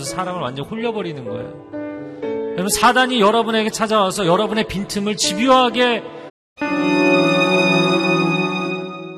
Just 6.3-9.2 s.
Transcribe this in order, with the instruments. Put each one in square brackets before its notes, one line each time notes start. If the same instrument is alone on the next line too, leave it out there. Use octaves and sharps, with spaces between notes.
[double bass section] E3 F#3 C#4 [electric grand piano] D4 [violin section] D#6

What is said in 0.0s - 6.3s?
사람을 완전 홀려버리는 거예요. 여러분, 사단이 여러분에게 찾아와서 여러분의 빈틈을 집요하게